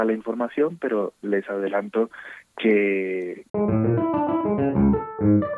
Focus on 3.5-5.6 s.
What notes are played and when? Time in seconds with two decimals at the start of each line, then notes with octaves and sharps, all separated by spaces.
3.54 G#3
3.68 A2
3.84 A#2
3.97 E4
4.14 D4
4.29 E4
4.45 G#3
4.58 C#3
4.75 C#2
4.93 A4
5.21 G#2
5.42 D5